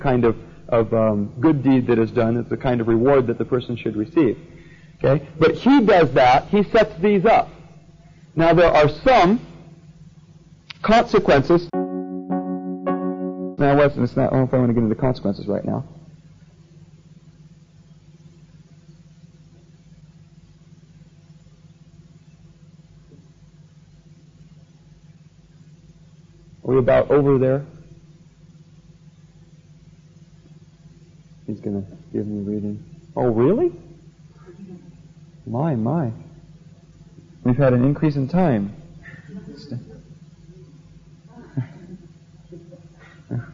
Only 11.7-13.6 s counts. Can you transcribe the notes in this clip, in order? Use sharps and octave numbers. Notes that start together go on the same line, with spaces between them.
F#3 C#4 F#4
F#3 C#4 F#4
F#3 C#4 F#4 C#5